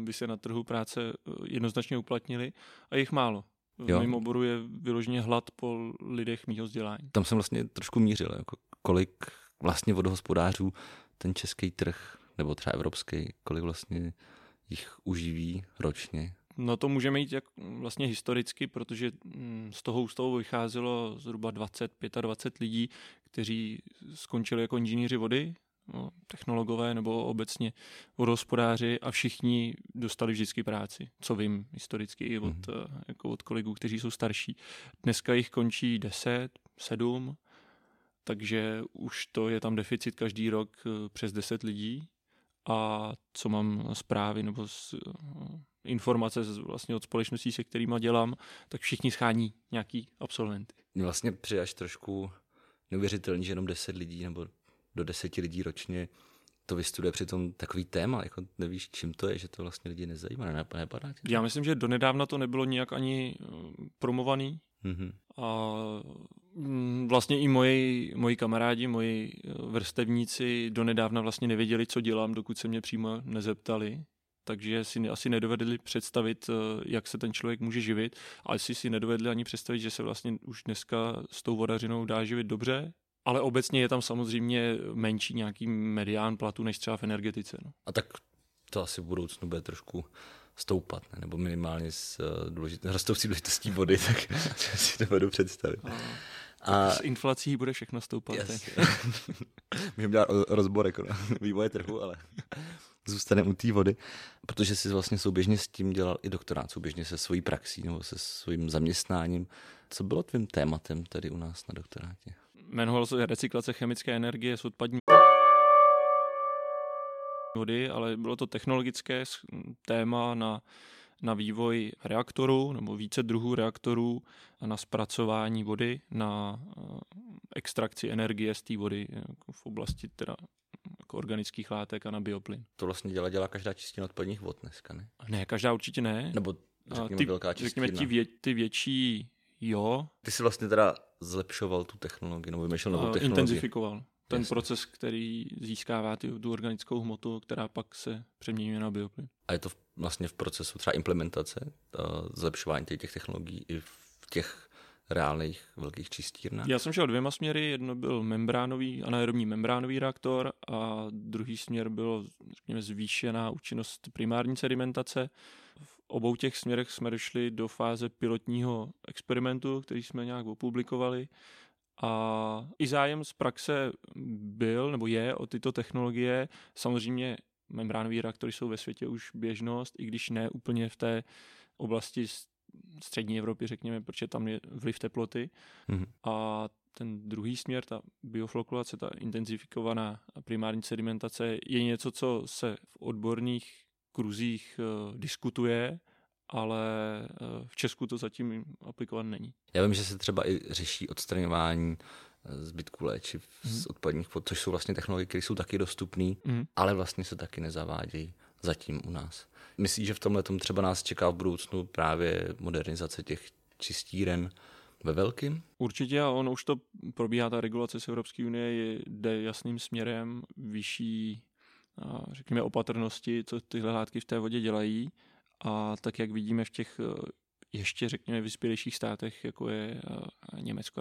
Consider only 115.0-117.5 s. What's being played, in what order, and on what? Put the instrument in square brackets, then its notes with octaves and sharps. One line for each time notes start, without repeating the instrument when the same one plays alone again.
[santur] C#5 D5 F#5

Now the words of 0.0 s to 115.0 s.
by se na trhu práce eh, jednoznačně uplatnili a jich málo. V Jo. mém oboru je vyloženě hlad po lidech mýho vzdělání. Tam jsem vlastně trošku mířil, jako kolik vlastně vodohospodářů ten český trh, nebo třeba evropský, kolik vlastně jich uživí ročně. No to můžeme jít jak vlastně historicky, protože mm, z toho ústavu vycházelo zhruba 20, 25 lidí, kteří skončili jako inženýři vody, no, technologové nebo obecně vodohospodáři a všichni dostali vždycky práci, co vím historicky i od, mm. jako od kolegů, kteří jsou starší. Dneska jich končí 10, 7, takže už to je tam deficit každý rok eh, přes 10 lidí a co mám zprávy nebo z, informace z, vlastně od společností, se kterými dělám, tak všichni schání nějaký absolventy. Vlastně přijde až trošku neuvěřitelný, že jenom 10 lidí nebo do 10 lidí ročně to vystuduje přitom takový téma, jako nevíš, čím to je, že to vlastně lidi nezajímá, ne, nepadá ti? Já myslím, že donedávna to nebylo nijak ani eh, promovaný Mm-hmm. a mm, vlastně i moji, moji kamarádi, moji eh, vrstevníci donedávna vlastně nevěděli, co dělám, dokud se mě přímo nezeptali. Takže si asi nedovedli představit, eh, jak se ten člověk může živit, ale si si nedovedli ani představit, že se vlastně už dneska s tou vodařinou dá živit dobře, ale obecně je tam samozřejmě menší nějaký medián platu než třeba v energetice. No. A tak to asi v budoucnu bude trošku stoupat, ne? nebo minimálně s uh, důležit, rostoucí důležitostí vody, tak si dovedu představit. A s inflací bude všechno stoupat. Yes. Můžeme dělat o- rozbor jako na vývoje trhu, ale zůstaneme u té vody, protože jsi vlastně souběžně s tím dělal i doktorát, souběžně se svojí praxí nebo se svým zaměstnáním. Co bylo tvým tématem tady u nás na doktorátě? Jmenovalo se recyklace chemické energie z odpadní